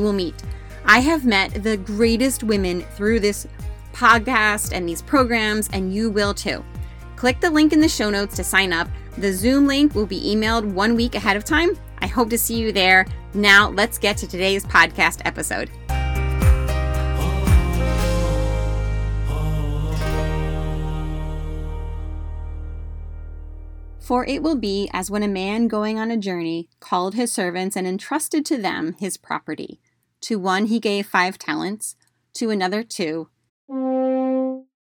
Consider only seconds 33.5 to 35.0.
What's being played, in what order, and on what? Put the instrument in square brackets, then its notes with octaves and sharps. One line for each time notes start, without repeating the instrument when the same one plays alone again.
[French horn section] C4